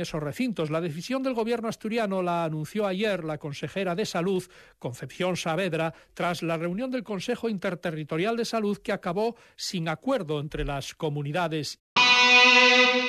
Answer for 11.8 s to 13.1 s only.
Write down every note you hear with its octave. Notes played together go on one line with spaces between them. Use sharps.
B3